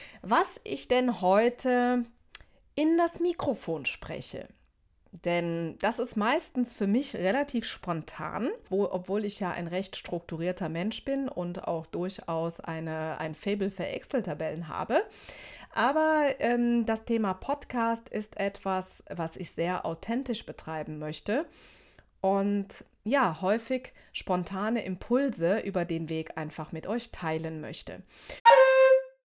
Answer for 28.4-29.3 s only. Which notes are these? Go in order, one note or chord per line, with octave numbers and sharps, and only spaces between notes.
A#5
C#5
C5